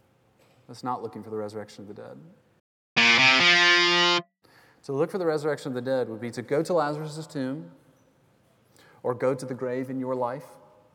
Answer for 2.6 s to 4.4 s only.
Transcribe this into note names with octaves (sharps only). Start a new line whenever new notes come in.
A#2
C3
F3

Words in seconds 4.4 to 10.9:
To look for the resurrection of the dead would be to go to Lazarus' tomb or go to the grave in your life,